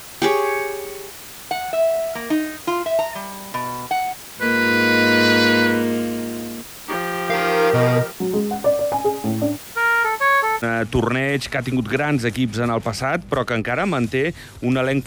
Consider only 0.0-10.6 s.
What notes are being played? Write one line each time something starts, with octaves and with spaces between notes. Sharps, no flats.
G4 G#4 C#5
F#5
E5
A#3
D#4
F4
E5
A#5
G3
B2
F#5
G#2 A#3 D#4 F4 B4
F3 G4
D#4 A#4 F5
B2 D#5
F#3
G#3
F#5
D5
D5
G#5
G#4
A2
D4
A#4
A4
C#5
A4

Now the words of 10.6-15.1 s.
eh, torneig que ha tingut grans equips en el passat, però que encara manté un elenc